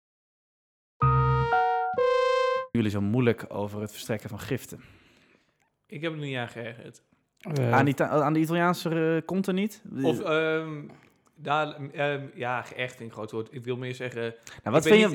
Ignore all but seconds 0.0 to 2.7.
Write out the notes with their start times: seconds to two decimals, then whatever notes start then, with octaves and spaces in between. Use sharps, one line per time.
1.02 C#2 C3 A#4 D#6
1.52 F#5 F6
1.98 B4 C5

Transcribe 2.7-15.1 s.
jullie zo moeilijk over het verstrekken van giften? Ik heb er niet aan geërgerd. Eh, aan, Ita- aan de Italiaanse eh, komt er niet? Of, ehm daar, ehm, ja, echt een groot woord. Ik wil meer zeggen... nou, wat ik, ben vind je niet,